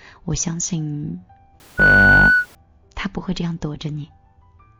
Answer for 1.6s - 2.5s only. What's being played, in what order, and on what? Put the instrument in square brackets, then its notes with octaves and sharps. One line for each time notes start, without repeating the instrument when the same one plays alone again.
[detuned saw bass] G1 [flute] F#6